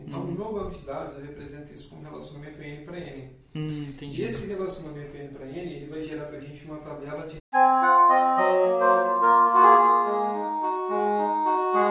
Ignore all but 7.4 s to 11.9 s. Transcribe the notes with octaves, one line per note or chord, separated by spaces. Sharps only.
C4 G#5
F4 F#5
C4 D#5
F#3 D#5
A#3
C5
F4
A#3 A#4
F4 F#4
G#4
A#3
G#3
D#4
F#4
G#3
D#4
F#4
G#3 G#4